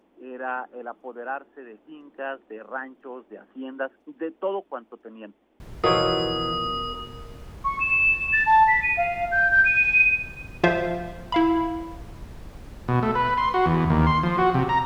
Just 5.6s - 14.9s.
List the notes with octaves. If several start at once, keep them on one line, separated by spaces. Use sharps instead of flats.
B2 E3 F3 F4 A#4 C#5 D#6
C#6
E7
A6
A5
B6
D#7
F5
G6
G6
D#7
F3 F4 C5 E5 F5
E4 F5 B5
B2
A3
B4
C6
F#4
E2
D#2
C6
F3
F#4
C3
A#5